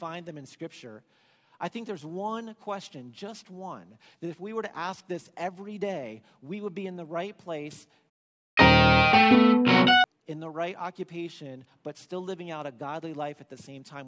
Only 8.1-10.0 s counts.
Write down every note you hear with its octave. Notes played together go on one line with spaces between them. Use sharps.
D#1 D#5 G5 A#5 A#6
A3 G5
B3
C2 F#3
F#5